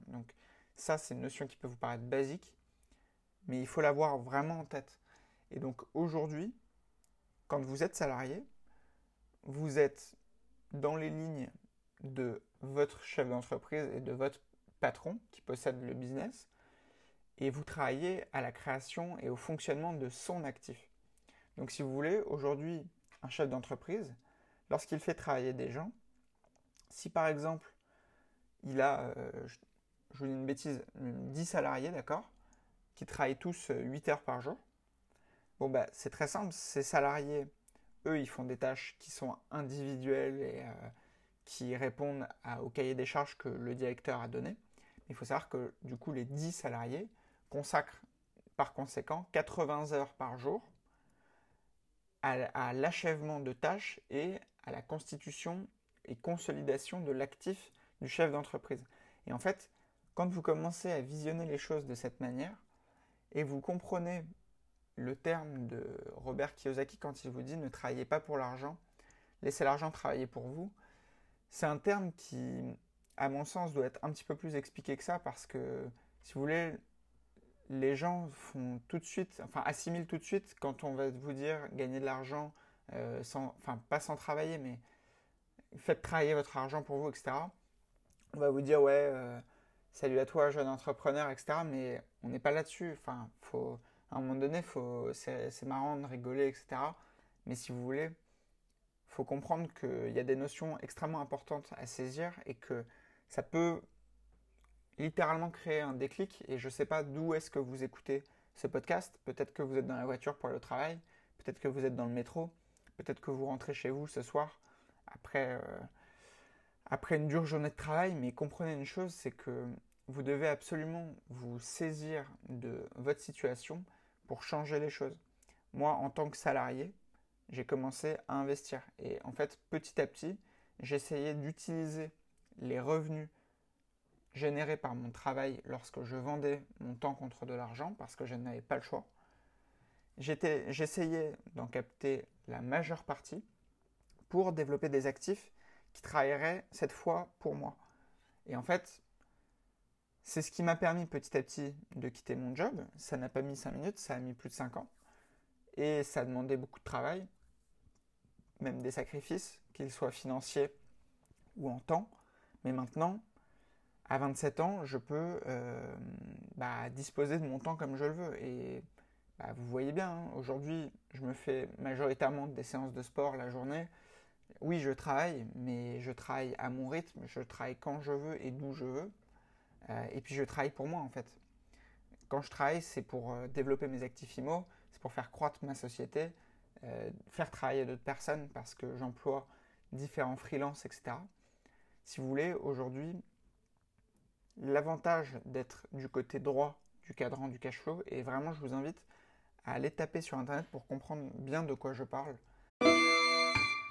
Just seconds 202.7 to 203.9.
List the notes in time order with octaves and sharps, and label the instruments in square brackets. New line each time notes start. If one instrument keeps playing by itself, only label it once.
[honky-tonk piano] B3 E4 [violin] D6 C7
[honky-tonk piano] D7